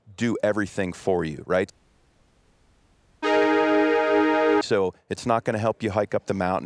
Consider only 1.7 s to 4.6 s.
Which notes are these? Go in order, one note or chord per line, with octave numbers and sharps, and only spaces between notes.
D#4 G#4 A#4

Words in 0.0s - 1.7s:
do everything for you, right?